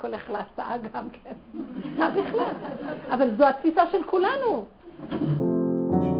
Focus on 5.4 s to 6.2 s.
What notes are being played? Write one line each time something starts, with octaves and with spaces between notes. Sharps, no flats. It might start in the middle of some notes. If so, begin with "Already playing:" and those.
Already playing: C3 F3 A3 C4
F2 D3 F#3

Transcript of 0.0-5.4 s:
הולך להסעה גם כן. מה בכלל? אבל זו התפיסה של כולנו.